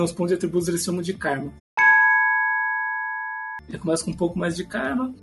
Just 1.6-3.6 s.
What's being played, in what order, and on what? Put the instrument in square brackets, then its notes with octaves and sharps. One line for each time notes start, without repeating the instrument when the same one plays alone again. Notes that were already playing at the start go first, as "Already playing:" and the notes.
[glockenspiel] A5 B5 G#6 C#7